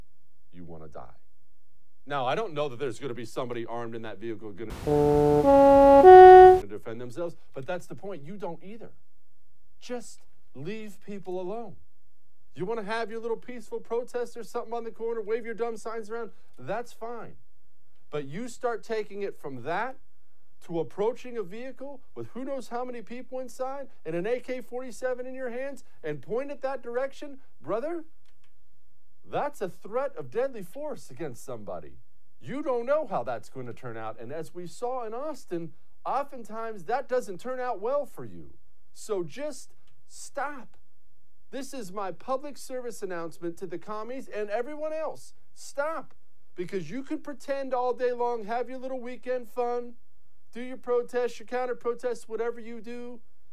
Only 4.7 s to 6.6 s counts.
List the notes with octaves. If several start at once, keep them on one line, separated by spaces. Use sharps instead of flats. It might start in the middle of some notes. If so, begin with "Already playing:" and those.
D3
C#4
F#4